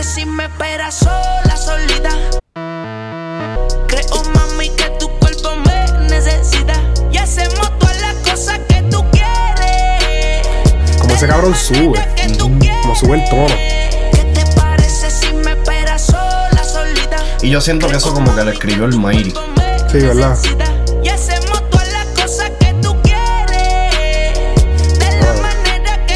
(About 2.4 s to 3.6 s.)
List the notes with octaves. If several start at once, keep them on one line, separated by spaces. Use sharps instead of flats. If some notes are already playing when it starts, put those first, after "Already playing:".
E3
A2
E3
A2 D#4